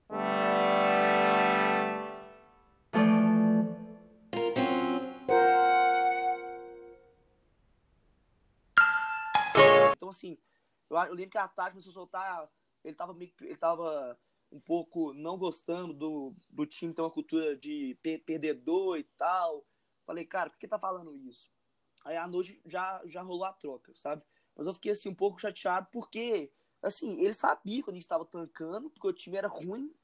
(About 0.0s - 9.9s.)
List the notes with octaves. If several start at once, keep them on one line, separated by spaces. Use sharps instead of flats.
D3 G3 A3 B3
E3 F3 A3 F4 D5
F4 A#4
F#3 C4 C#4 F4
F4 A#4 C5 F#5
A5 F6
G#5
A#2 G#3 A4 C#5 F5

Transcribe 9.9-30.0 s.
Então, assim, eu, eu lembro que a Tati começou a soltar. Ele tava meio ele tava um pouco não gostando do, do time ter uma cultura de perdedor e tal. Falei, cara, por que tá falando isso? Aí à noite já, já rolou a troca, sabe? Mas eu fiquei assim um pouco chateado porque, assim, ele sabia quando a gente estava tancando, porque o time era ruim.